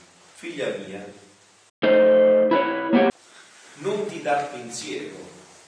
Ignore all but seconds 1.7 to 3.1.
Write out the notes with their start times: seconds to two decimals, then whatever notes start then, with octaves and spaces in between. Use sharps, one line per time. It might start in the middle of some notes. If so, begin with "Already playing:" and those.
1.83 A3 D#4 C5
2.51 E4 B4 C#5
2.93 A#3 B3 F#4 G4 C#5